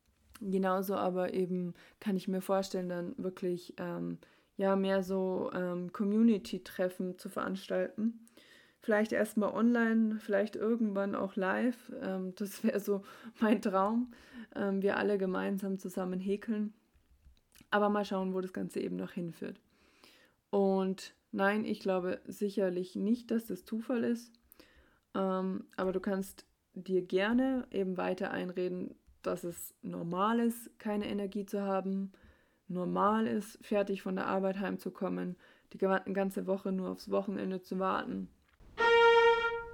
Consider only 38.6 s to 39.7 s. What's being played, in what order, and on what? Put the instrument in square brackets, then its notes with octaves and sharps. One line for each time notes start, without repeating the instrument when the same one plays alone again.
[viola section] A#4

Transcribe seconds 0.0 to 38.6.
Genauso aber eben kann ich mir vorstellen, dann wirklich ähm, ja mehr so ähm, Community-Treffen zu veranstalten. Vielleicht erstmal online, vielleicht irgendwann auch live. Ähm, das wäre so mein Traum. wir alle gemeinsam zusammen häkeln aber mal schauen, wo das Ganze eben noch hinführt. Und nein, ich glaube sicherlich nicht, dass das Zufall ist. Ähm, aber du kannst dir gerne eben weiter einreden, dass es normal ist, keine Energie zu haben, normal ist, fertig von der Arbeit heimzukommen, die ganze Woche nur aufs Wochenende zu warten.